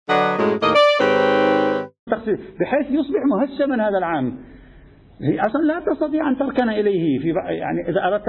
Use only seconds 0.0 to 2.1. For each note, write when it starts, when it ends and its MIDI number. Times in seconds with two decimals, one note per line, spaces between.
0.09 0.35 50
0.09 0.35 54
0.09 0.35 62
0.09 0.35 71
0.09 0.35 75
0.09 0.35 78
0.38 0.54 42
0.38 0.54 45
0.38 0.54 54
0.38 0.54 56
0.62 0.70 39
0.62 0.70 45
0.62 0.70 58
0.62 0.70 75
0.75 0.98 74
1.00 1.81 44
1.00 1.81 51
1.00 1.81 60
1.00 1.81 67
1.00 1.81 71
1.00 1.81 73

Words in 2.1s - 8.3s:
تخصيص بحيث يصبح مهشما هذا العام. أصلا لا تستطيع أن تركن إليه في يعني إذا أردت